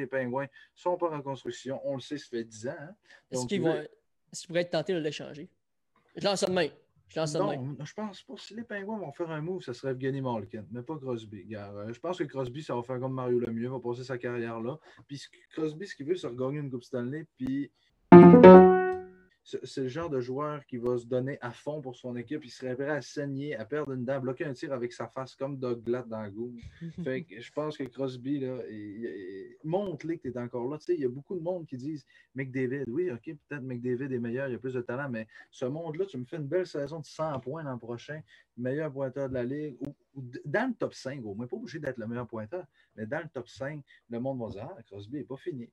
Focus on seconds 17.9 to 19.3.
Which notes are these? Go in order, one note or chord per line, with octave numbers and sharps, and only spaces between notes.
F3
F3
B3
F#3
F#4